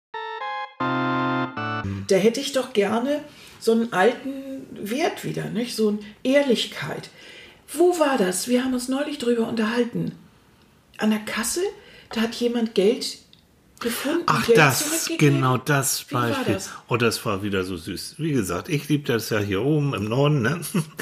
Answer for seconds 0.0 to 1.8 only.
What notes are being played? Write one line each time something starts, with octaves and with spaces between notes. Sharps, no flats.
A4 A#5
C5 G#5
C3 C4 D#4 F4 A5
A2 D4 F#5 E6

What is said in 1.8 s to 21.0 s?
Da hätte ich doch gerne so einen alten Wert wieder, nicht? so eine Ehrlichkeit. Wo war das? Wir haben uns neulich drüber unterhalten. An der Kasse, da hat jemand Geld gefunden. Ach, das, genau das Wie Beispiel. das? Oh, das war wieder so süß. Wie gesagt, ich liebe das ja hier oben im Norden, ne?